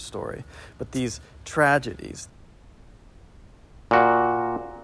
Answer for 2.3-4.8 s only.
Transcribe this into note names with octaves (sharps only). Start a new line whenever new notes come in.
A#2 F#4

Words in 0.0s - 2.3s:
story. But these tragedies,